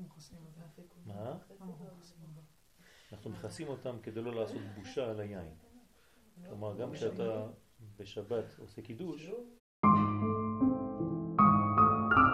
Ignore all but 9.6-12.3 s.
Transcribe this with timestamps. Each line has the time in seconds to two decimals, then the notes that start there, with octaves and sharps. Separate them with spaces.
9.83 G#2 C6 D6
10.22 A3
10.61 C4
11.00 E3
11.39 G#2 C#6 D#6
11.77 A3 C#6 D#6
12.11 F6
12.16 C4 D6 E6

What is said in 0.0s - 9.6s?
מכסים. מה? זה. אנחנו מכסים אותם כדי לא לעשות בושה על היין. כלומר, גם כשאתה בשבת עושה קידוש,